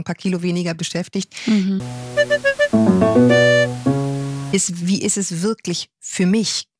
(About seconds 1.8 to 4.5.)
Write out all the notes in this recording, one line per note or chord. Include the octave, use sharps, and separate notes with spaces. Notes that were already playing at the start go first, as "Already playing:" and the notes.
Already playing: B2 B3
D5
D5
C#5
D5
A2 A3
F#2 F#3
A2 A3
B2 B3
B2 B3 D5
C#3 C#4